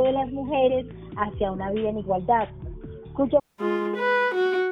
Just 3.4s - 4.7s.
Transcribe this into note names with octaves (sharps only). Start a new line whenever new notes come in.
G#3 F4
B4
F#4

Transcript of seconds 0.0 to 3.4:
de las Mujeres hacia una vida en igualdad, cuyo